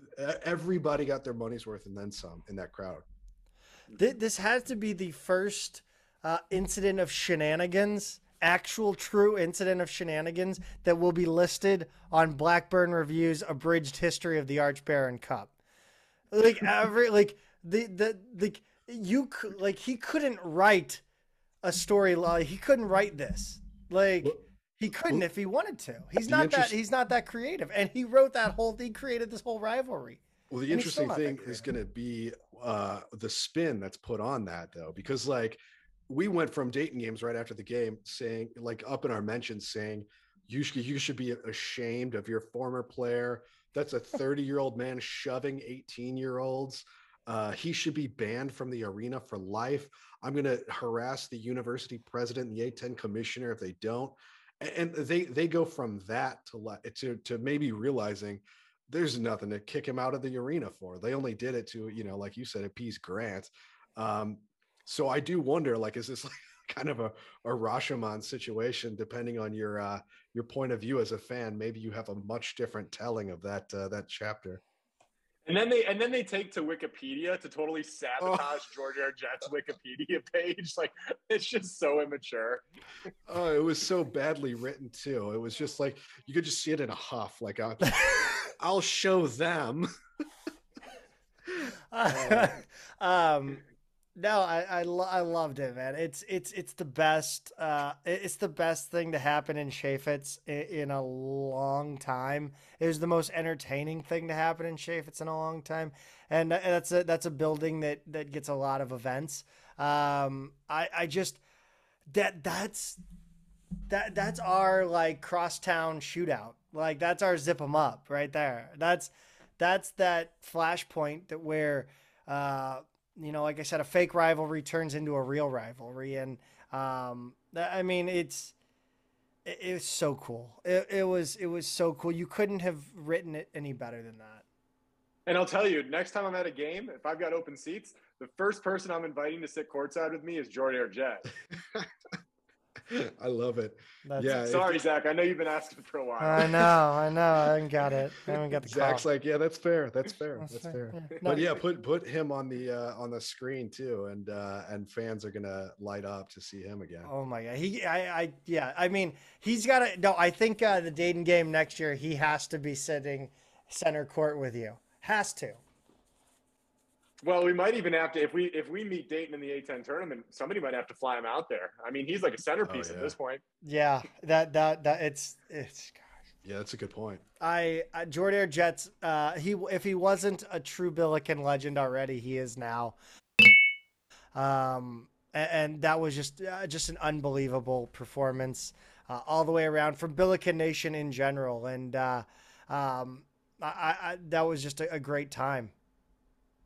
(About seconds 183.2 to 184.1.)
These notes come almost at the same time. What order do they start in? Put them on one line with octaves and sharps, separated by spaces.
E7 F#7 C#7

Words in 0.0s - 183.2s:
everybody got their money's worth and then some in that crowd. This has to be the first uh, incident of shenanigans, actual true incident of shenanigans that will be listed on Blackburn Review's abridged history of the Arch Baron Cup. Like every like the the like you like he couldn't write a story. He couldn't write this. Like. He couldn't well, if he wanted to. He's not that he's not that creative. And he wrote that whole he created this whole rivalry. Well, the interesting thing is going to be uh, the spin that's put on that though because like we went from Dayton games right after the game saying like up in our mentions saying you should you should be ashamed of your former player. That's a 30-year-old man shoving 18-year-olds. Uh, he should be banned from the arena for life. I'm going to harass the university president and the A10 commissioner if they don't and they they go from that to to to maybe realizing there's nothing to kick him out of the arena for. They only did it to you know, like you said, appease Grant. Um, so I do wonder, like, is this like kind of a, a Rashomon situation? Depending on your uh, your point of view as a fan, maybe you have a much different telling of that uh, that chapter. And then they and then they take to Wikipedia to totally sabotage oh. Jordair Jett's Wikipedia page. Like it's just so immature. Oh, it was so badly written too. It was just like you could just see it in a huff. Like I'll, I'll show them. uh, um, no, I I, lo- I loved it, man. It's it's it's the best. Uh, it's the best thing to happen in Chaifetz in, in, a long time. It was the most entertaining thing to happen in Chaifetz in a long time, and that's a that's a building that that gets a lot of events. Um, I I just that that's that that's our like crosstown shootout. Like that's our zip them up right there. That's that's that flashpoint that where. Uh, you know, like I said, a fake rivalry turns into a real rivalry, and um, I mean, it's it, it was so cool. It, it was it was so cool. You couldn't have written it any better than that. And I'll tell you, next time I'm at a game, if I've got open seats, the first person I'm inviting to sit courtside with me is Jordair Jett. I love it. That's yeah. Sorry, Zach. I know you've been asking for a while. I know. I know. I haven't got it. I haven't got the. Zach's call. like, yeah, that's fair. That's fair. That's, that's fair. fair. Yeah. But yeah, put put him on the uh, on the screen too, and uh, and fans are gonna light up to see him again. Oh my god. He. I. I. Yeah. I mean, he's got to. No, I think uh, the Dayton game next year, he has to be sitting center court with you. Has to. Well, we might even have to if we if we meet Dayton in the A10 tournament, somebody might have to fly him out there. I mean, he's like a centerpiece oh, yeah. at this point. Yeah, that that that it's it's gosh. Yeah, that's a good point. I uh, Jordair Jett's. Uh, he if he wasn't a true Billiken legend already, he is now.